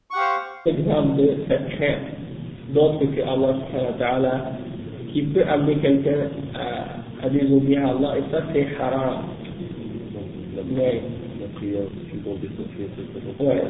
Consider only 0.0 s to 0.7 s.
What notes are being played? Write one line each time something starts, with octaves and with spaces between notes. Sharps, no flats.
G4 C5 F5 F#5 C#6